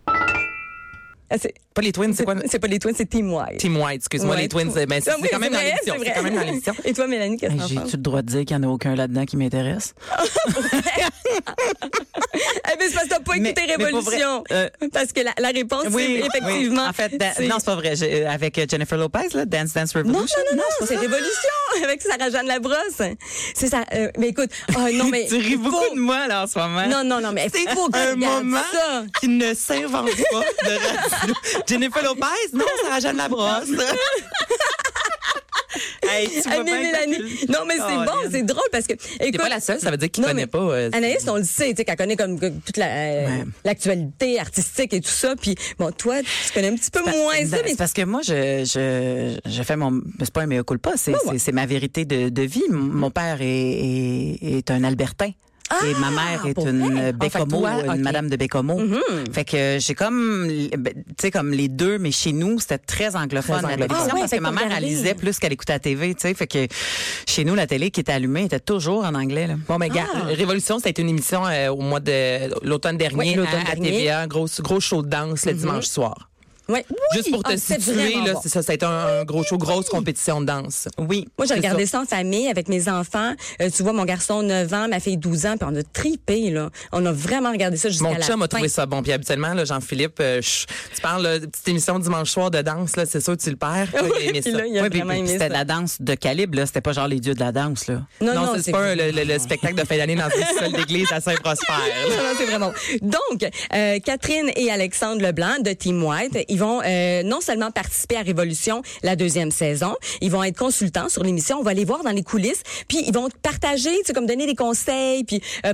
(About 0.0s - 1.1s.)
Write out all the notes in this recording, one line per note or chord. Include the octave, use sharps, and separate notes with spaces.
E6
B6
F6
E7
D7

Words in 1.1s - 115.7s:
Ah, c'est- Pas les Twins, c'est quoi? C'est pas les Twins, c'est Team White. Team White, excuse-moi, Ouais, les Twins, ben, c'est Ah c'est quand même dans l'émission. c'est quand même dans l'émission. Et toi, Mélanie, qu'est-ce que Hey? J'ai-tu le droit de dire qu'il n'y en a aucun là-dedans qui m'intéresse? Eh ben, c'est parce que t'as pas écouté mais Révolution. vrai, euh, parce que la, la réponse, c'est effectivement. En fait, da- c'est- non, c'est pas vrai. J'ai- euh, Avec euh, Jennifer Lopez, là, Dance Dance Non, Revolution? non, non, non, c'est Révolution avec Sarah Jeanne Labrosse. C'est ça. euh, mais écoute, oh, non, mais. tu ris il beaucoup faut- de moi, là, en ce moment. Non, non, non, mais C'est faut un moment ça. qui ne s'invente pas de radio. Jennifer Lopez, non, Sarah Jeanne Labrosse. Hey, tu Mélanie. Non, mais c'est Oh, bon, c'est drôle parce que. T'es Écoute, pas la seule, ça veut dire qu'il connaît pas. euh, Anaïs, on le sait, tu sais, qu'elle connaît comme toute la, euh, Ouais. l'actualité artistique et tout ça. Puis, bon, toi, tu connais un petit peu moins ça, ben, mais C'est parce que moi, je, je, je fais mon, c'est pas un mea culpa, c'est, Ouais, ouais. c'est, c'est ma vérité de, de vie. Mon père est, est, est un Albertain. Et ma mère est une Ah, Bécomo, toi, une madame de Bécomo. Fait que j'ai comme, ben, tu sais, comme les deux, mais chez nous, c'était très anglophone, Très la télévision, Ah ouais, parce que ma mère, elle lisait plus qu'elle écoutait la TV, tu sais. Fait que chez nous, la télé qui était allumée était toujours en anglais, là. Bon, mais gars, Ah. Révolution, ça a été une émission euh, au mois de l'automne dernier Oui, l'automne à, dernier. TVA, gros, gros show de danse le dimanche soir. Ouais. Oui, Juste pour te ah, situer, là, bon. c'est ça, ça a été un, un gros show, grosse compétition de danse. Oui. Moi, j'ai regardé ça. en famille avec mes enfants. Euh, tu vois, mon garçon 9 ans, ma fille 12 ans, puis on a tripé, là. On a vraiment regardé ça jusqu'à Mon la chum a fin. trouvé ça bon. Puis habituellement, là, Jean-Philippe, euh, tu parles là, de petite émission dimanche soir de danse, là, c'est sûr que tu le perds. Oui, Il a aimé puis ça. là, il a Oui, vraiment puis aimé c'était la danse de calibre, là. C'était pas genre les dieux de la danse, là. Non, non, non, c'est pas le, le- le spectacle de fin d'année dans une seule d'église à Saint-Prosper. Non, non, c'est vraiment. Donc, euh, Catherine et Alexandre Leblanc de Team White, ils vont euh, non seulement participer à Révolution la deuxième saison, ils vont être consultants sur l'émission, on va les voir dans les coulisses, puis ils vont partager, tu sais, comme donner des conseils, puis euh,